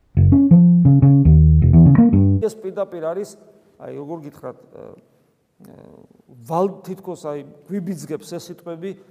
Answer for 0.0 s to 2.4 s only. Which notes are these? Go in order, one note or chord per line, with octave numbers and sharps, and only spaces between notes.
F#1
C#4
F3
C#3
C#3
D#2
F1
E2
C#3
A#3
G2